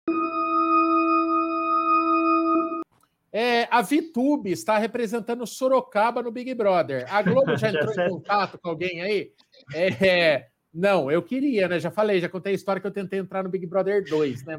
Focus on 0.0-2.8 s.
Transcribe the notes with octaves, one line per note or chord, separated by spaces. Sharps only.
E4 D#6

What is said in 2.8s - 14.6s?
É, a VTube está representando Sorocaba no Big Brother. A Globo já entrou em contato com alguém aí? É, não, eu queria, né? Já falei, já contei a história que eu tentei entrar no Big Brother 2, né?